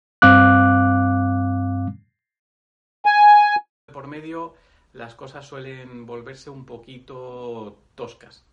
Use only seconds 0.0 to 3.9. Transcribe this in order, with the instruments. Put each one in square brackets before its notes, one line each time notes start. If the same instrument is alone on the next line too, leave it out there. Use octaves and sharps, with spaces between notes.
[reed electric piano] G2 C4 F5 D6 F#6
[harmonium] G#5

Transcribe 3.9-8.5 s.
por medio, las cosas suelen volverse un poquito toscas.